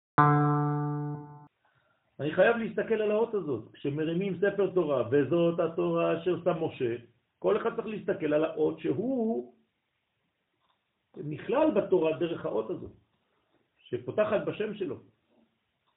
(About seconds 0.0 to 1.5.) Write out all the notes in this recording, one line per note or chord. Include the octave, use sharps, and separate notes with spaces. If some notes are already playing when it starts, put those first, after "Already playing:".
D3